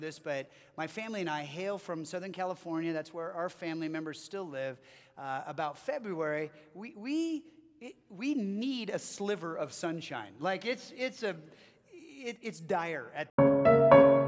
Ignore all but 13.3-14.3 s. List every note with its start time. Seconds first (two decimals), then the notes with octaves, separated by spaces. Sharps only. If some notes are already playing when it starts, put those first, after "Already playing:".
13.38 C#3 C#5
13.65 A#3 E5
13.91 C#3 C#5